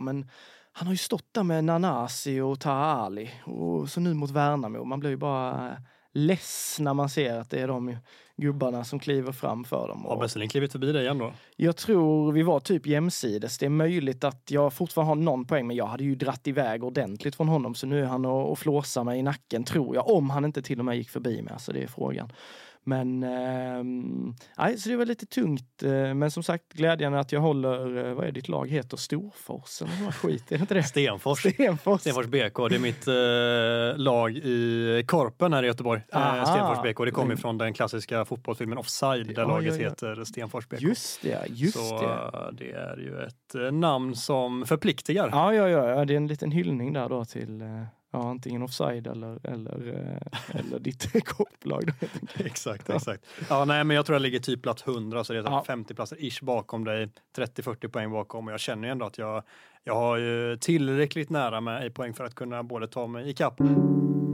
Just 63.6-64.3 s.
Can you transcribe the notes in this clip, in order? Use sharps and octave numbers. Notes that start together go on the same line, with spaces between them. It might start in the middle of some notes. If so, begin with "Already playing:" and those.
Already playing: D3 C#4
F#3